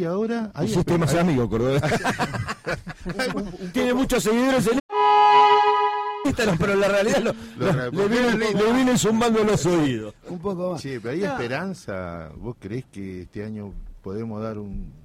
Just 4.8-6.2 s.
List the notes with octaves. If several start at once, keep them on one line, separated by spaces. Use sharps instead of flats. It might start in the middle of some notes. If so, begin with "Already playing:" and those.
G#4 B5